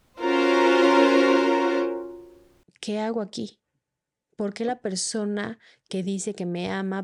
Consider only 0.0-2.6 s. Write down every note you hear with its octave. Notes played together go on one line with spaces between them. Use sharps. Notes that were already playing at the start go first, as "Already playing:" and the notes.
C#4 F4 F#4 A#4 C5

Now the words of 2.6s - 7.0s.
¿qué hago aquí? ¿Por qué la persona que dice que me ama?